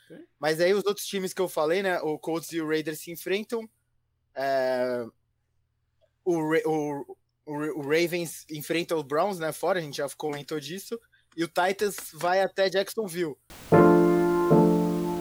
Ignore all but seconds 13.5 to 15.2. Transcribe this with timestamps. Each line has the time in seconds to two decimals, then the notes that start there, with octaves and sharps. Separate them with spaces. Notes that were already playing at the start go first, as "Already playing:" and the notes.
13.72 F3 A3 D4 F4
14.51 F3 A3 D4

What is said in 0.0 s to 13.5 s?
Okay. Mas aí os outros times que eu falei, né? O Colts e o Raiders se enfrentam. É... O, o, o, Ravens enfrenta os Browns, né? Fora, a gente já comentou disso. E o Titans vai até Jacksonville.